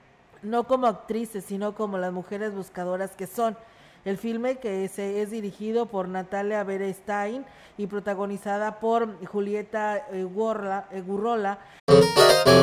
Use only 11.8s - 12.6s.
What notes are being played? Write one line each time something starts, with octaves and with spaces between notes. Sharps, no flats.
F2 C#3
A#4
D4 F#4 G#4 A#4 D#5 E5
C5 D#5 F5 A#5
F2 C3 F#3 G#5 D6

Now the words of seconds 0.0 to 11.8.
no como actrices, sino como las mujeres buscadoras que son. El filme que es dirigido por Natalia Berestein y protagonizada por Julieta Gurrola,